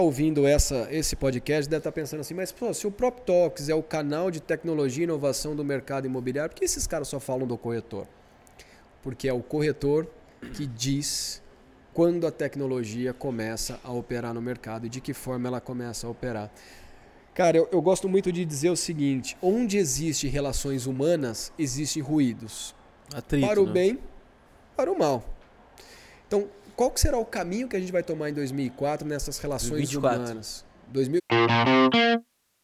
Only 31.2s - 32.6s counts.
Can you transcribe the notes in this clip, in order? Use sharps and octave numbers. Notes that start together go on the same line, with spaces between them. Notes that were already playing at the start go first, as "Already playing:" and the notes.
A#2
A#2
C3
A#3